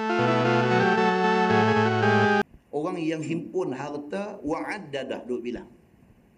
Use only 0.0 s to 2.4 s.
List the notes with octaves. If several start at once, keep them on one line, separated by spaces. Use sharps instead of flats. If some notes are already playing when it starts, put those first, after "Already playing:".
Already playing: A3
F4
B2
E4
A3 F4
F#4
F#3
G4
F#3 A4
A3
A2 G#4
G#4
A2
F#4
G#3 G4